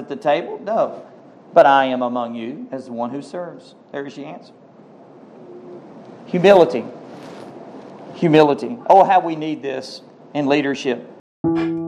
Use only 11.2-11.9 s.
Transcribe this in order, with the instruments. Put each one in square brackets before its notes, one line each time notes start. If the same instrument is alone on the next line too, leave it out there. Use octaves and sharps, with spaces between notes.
[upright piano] E3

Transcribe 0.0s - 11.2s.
at the table? No. but I am among you as the one who serves. There's the answer. Humility. Humility. Oh, how we need this in leadership,